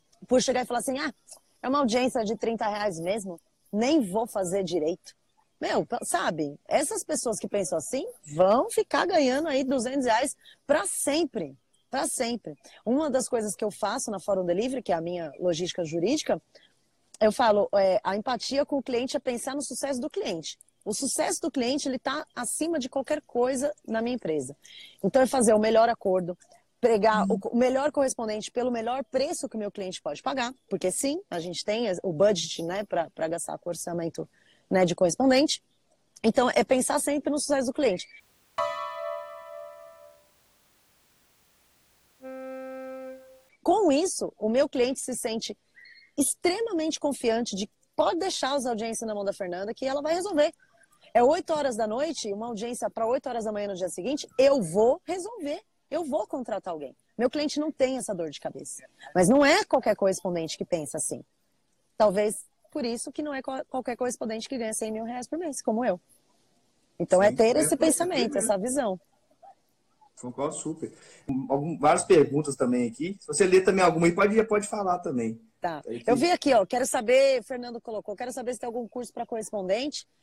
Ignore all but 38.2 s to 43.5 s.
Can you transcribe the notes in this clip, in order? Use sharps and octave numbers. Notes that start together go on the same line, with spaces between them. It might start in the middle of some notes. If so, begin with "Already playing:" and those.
D5 E5 B5 C#6 D#6
C4